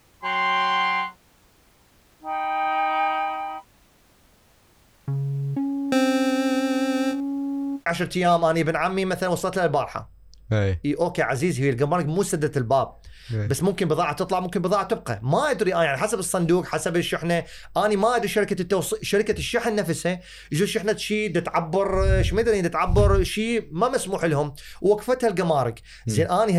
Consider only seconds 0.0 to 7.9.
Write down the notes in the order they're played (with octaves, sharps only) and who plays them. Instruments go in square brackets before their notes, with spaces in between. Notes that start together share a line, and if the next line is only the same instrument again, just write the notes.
[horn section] F#3 G5 C6
[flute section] D#4 G5 B5
[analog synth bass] C#3
C#4
[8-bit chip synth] C4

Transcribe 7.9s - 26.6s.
10 أيام أنا ابن عمي مثلا وصلت له البارحه اي إي okay عزيز هي القمارق مو سدت الباب. إيه. بس ممكن بضاعة تطلع ممكن بضاعة تبقى. ما أدري أنا يعني حسب الصندوق حسب الشحنة. أنا ما أدري شركة التوصيل شركة الشحن نفسها يجوز شحنه شيء تعبر شو مدري دا تعبر شيء ما مسموح لهم. ووقفتها القمارق زين أنا